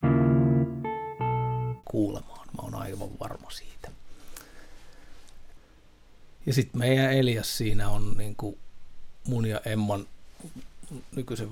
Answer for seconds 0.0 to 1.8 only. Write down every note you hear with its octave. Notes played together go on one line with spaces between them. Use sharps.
D#2 C#3 A#3 E4 F4
A4
B1 A4